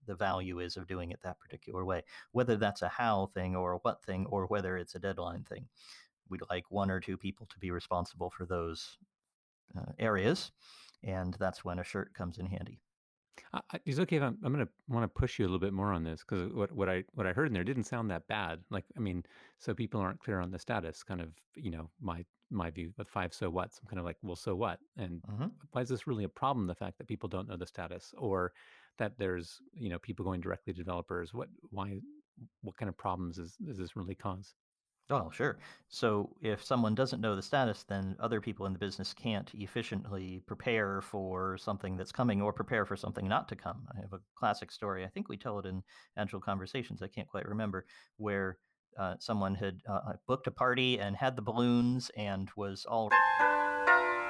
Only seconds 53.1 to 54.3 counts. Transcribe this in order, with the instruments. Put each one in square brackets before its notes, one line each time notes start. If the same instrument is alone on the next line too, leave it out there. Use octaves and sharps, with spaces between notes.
[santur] C5 G#5 A5 C6
D4 B4
F4 D5 E5 A#5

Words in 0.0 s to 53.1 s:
the value is of doing it that particular way whether that's a how thing or a what thing or whether it's a deadline thing we'd like one or two people to be responsible for those uh, areas and that's when a shirt comes in handy I, it's okay if I'm, I'm going to want to push you a little bit more on this because what, what I what I heard in there didn't sound that bad. Like I mean, so people aren't clear on the status. Kind of, you know, my my view with five so whats. I'm kind of like, well, so what? And Mhm. why is this really a problem? The fact that people don't know the status, or that there's you know people going directly to developers. What why? What kind of problems is does this really cause? Oh, sure. So if someone doesn't know the status, then other people in the business can't efficiently prepare for something that's coming or prepare for something not to come. I have a classic story. I think we tell it in Agile Conversations. I can't quite remember where uh, someone had uh, uh, booked a party and had the balloons and was all